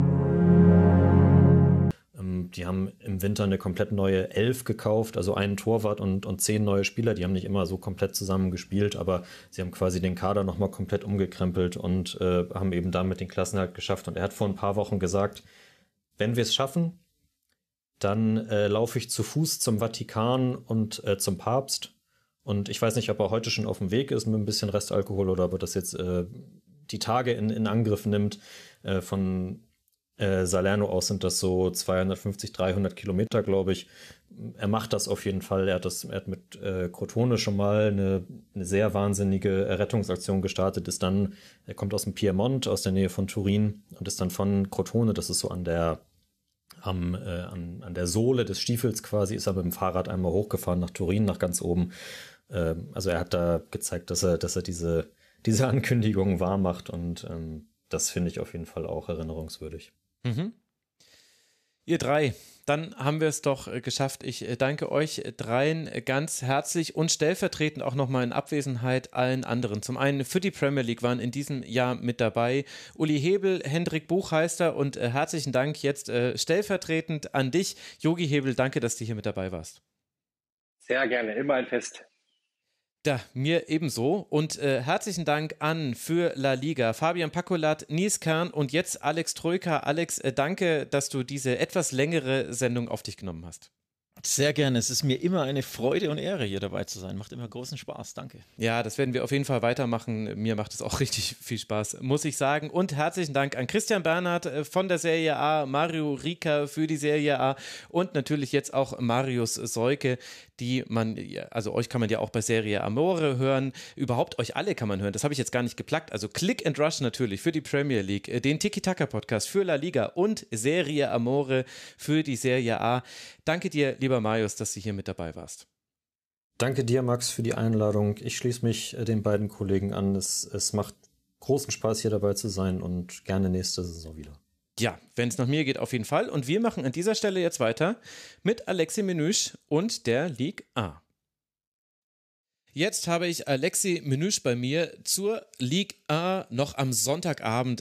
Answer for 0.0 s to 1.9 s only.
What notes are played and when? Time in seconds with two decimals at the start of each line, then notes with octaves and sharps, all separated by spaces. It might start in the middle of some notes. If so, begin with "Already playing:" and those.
Already playing: F2 C#3
0.10 F3 G#3
0.44 F#2 C#3